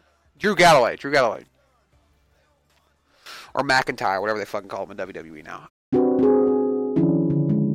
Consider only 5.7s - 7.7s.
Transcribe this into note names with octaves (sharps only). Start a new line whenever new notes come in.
C4 D4 F#4 G4 B4
C4 G#4
C4
D#3 F3 C#4 D4 E4
D3
G#3